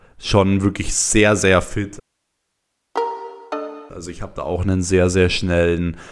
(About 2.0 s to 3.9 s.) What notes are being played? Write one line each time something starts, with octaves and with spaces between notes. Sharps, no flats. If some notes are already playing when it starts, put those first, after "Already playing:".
G4 A#4
A3 D4 D#5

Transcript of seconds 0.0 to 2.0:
schon wirklich sehr, sehr fit.